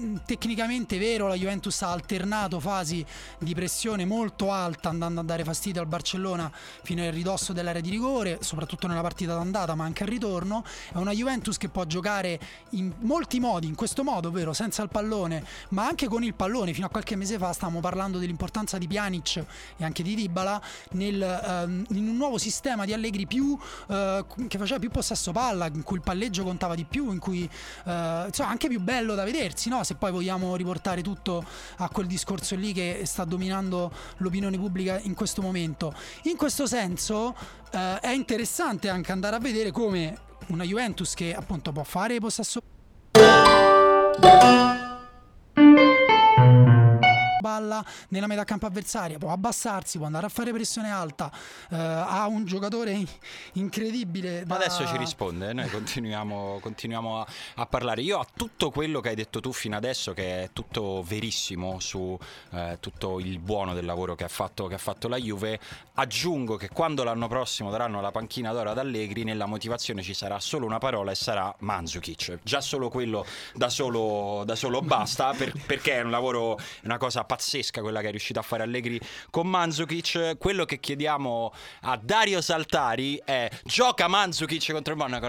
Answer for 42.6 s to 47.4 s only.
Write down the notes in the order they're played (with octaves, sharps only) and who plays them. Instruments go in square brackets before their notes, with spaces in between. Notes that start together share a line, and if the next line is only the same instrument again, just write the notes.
[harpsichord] A3 B4 [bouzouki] D4 G4
[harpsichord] B5 C6 D6
F#4 D5 F#5
[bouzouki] B3
[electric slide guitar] D4
C5
A4
B2
A#2
F#5